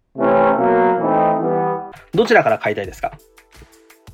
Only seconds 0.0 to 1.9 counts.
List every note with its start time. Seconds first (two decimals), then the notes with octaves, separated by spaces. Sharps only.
0.17 C3 E3 A3 C#4
0.58 B2 F#3 A#3
0.99 E3 A3 C4 D#4
1.39 E3 G3 B3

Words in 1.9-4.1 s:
どちらから買いたいですか？